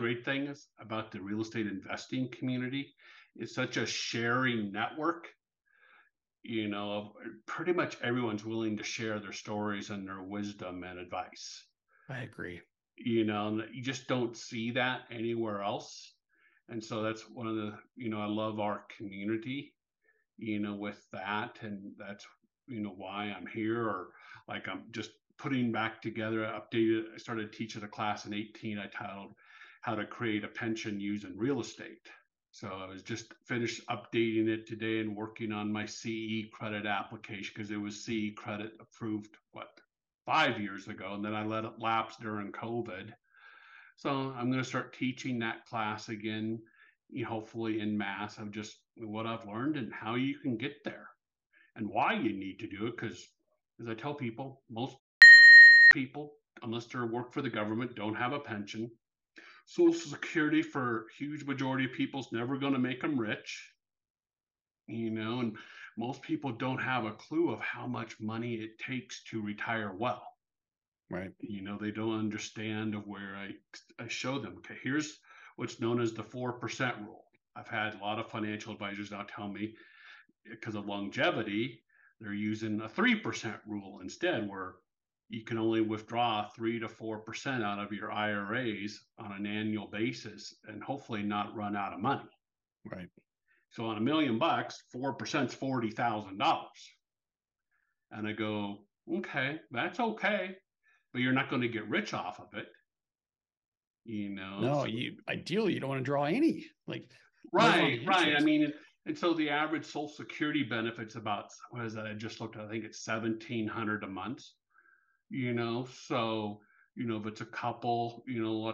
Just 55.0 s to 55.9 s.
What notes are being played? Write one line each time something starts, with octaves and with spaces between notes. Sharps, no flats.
A#6